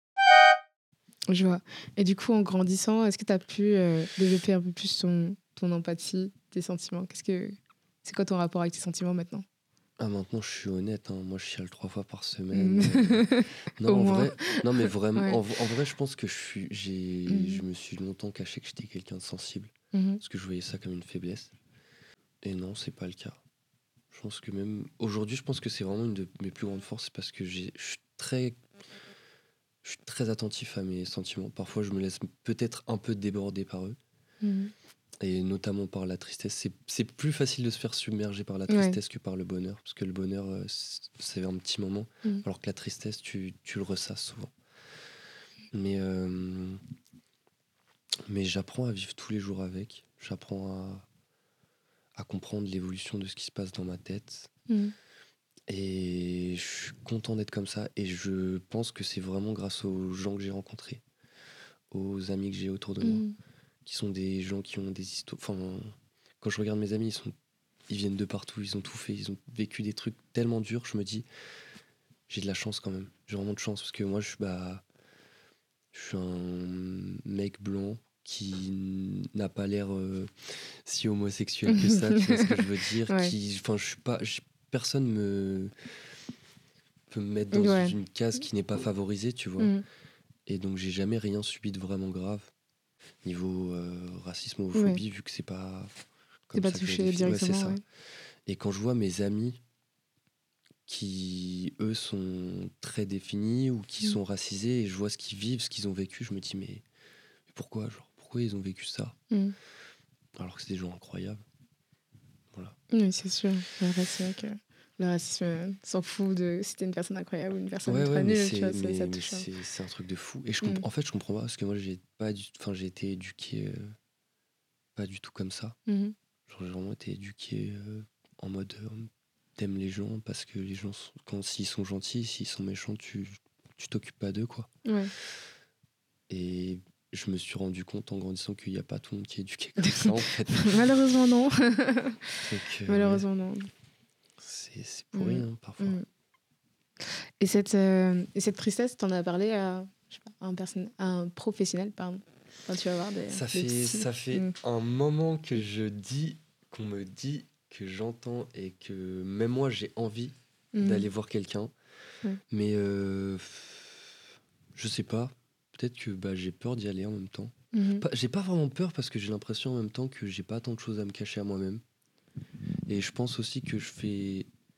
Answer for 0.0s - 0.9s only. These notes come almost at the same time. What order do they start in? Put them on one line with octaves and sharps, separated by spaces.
G5 G6 F#5 D#5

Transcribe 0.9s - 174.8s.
Je vois. Et du coup, en grandissant, est-ce que tu as pu euh, développer un peu plus ton, ton empathie, tes sentiments? Qu'est-ce que c'est quoi ton rapport avec tes sentiments maintenant? Ah, maintenant, je suis honnête. hein. Moi, je chiale trois fois par semaine. Euh, non, Au en moins. vrai, non, mais vraiment, Ouais. en, en vrai, je pense que je suis, j'ai, Mhm. je me suis longtemps caché que j'étais quelqu'un de sensible. Mhm. parce que je voyais ça comme une faiblesse. Et non, c'est pas le cas. Je pense que même aujourd'hui, je pense que c'est vraiment une de mes plus grandes forces parce que j'ai- je suis très, je suis très attentif à mes sentiments. Parfois, je me laisse peut-être un peu déborder par eux, Mhm. Et notamment par la tristesse. C'est- plus facile de se faire submerger par la Ouais. tristesse que par le bonheur, parce que le bonheur, euh, c'est un petit moment, Mhm. alors que la tristesse, tu, tu le ressasses souvent. Mais, euh, mais j'apprends à vivre tous les jours avec. J'apprends à, à comprendre l'évolution de ce qui se passe dans ma tête. Mhm. Et je suis content d'être comme ça. Et je pense que c'est vraiment grâce aux gens que j'ai rencontrés, aux amis que j'ai autour de moi, Mhm. Qui sont des gens qui ont des histoires. Enfin, quand je regarde mes amis, ils, sont... ils viennent de partout, ils ont tout fait, ils ont vécu des trucs tellement durs. Je me dis, j'ai de la chance quand même. J'ai vraiment de chance parce que moi, je suis, bah, je suis un mec blanc qui n'a pas l'air euh, si homosexuel que ça, tu vois ce que je veux dire. Ouais. Qui, enfin, je suis pas, je- personne me peut me mettre dans Ouais. une case qui n'est pas favorisée, tu vois. Mhm. Et donc j'ai jamais rien subi de vraiment grave niveau euh, racisme homophobie vu que c'est pas comme pas ça que touché. Ouais, c'est directement. ça. ouais. Et quand je vois mes amis qui eux sont très définis ou qui Mm. sont racisés et je vois ce qu'ils vivent, ce qu'ils ont vécu, je me dis mais, mais pourquoi genre pourquoi ils ont vécu ça? Mhm. alors que c'est des gens incroyables. Voilà. Oui, c'est sûr. C'est vrai que le racisme euh, s'en fout de si t'es une personne incroyable ou une personne ouais, ouais, nulle, tu vois, ça touche. Hein. C'est un truc de fou. Et je mm. en fait, je comprends pas parce que moi, j'ai pas du... enfin, j'ai été éduqué euh, pas du tout comme ça. Mm-hmm. J'ai vraiment été éduqué euh, en mode t'aimes les gens parce que les gens, quand s'ils sont gentils, s'ils sont méchants, tu tu t'occupes pas d'eux, quoi. Ouais. Et je me suis rendu compte en grandissant qu'il n'y a pas tout le monde qui est éduqué comme ça, en fait. Malheureusement, non. Malheureusement, non c'est pour rien mm. parfois. Mm. Et, cette, euh, et cette tristesse, tu en as parlé à, un, personne, un professionnel, pardon tu vas voir des, Ça fait, ça fait mm. un moment que je dis, qu'on me dit, que j'entends et que même moi j'ai envie d'aller voir quelqu'un. Mais euh, je sais pas, peut-être que bah, j'ai peur d'y aller en même temps. Mm-hmm. J'ai pas vraiment peur parce que j'ai l'impression en même temps que j'ai pas tant de choses à me cacher à moi-même. Et je pense aussi que je fais.